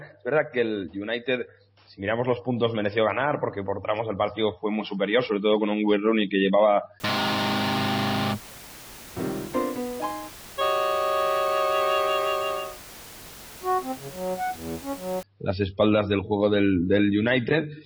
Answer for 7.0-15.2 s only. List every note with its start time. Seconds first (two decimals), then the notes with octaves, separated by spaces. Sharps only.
7.04 G#2 C3
9.16 C#2 C3 D#3 G3
9.54 B3 C4 D4 F4 A#4 C5
9.76 B3
10.00 D#4 G#5 C6
10.59 F#4 G4 C#5 D#5
13.63 F#4
13.82 C4
13.98 C#3
14.11 F#3
14.38 F#5
14.50 E2
14.83 C#4
14.96 F#3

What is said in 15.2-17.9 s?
las espaldas del juego del, del United,